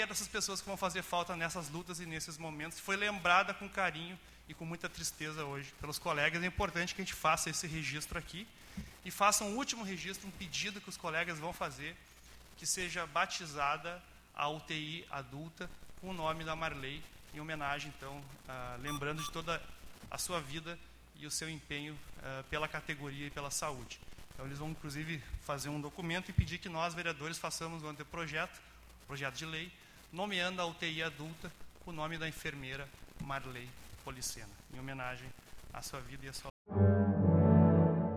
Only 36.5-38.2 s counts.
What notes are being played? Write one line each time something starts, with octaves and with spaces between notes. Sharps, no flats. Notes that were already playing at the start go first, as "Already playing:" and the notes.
G2 G3 G#3
F#2 D3 E3 A3